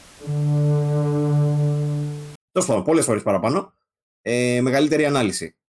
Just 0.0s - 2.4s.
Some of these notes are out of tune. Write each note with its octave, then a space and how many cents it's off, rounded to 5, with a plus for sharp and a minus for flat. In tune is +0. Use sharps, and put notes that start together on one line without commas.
D3 +5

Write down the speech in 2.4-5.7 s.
Τέλος πάντων, πολλές φορές παραπάνω. Ε, μεγαλύτερη ανάλυση.